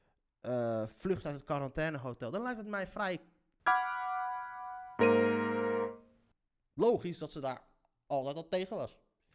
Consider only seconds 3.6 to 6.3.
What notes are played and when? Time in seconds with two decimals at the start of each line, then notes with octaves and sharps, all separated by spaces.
3.66 F#5 B5 D6 F6 G#6
4.99 G#2 A#3 A#4 C5 D#7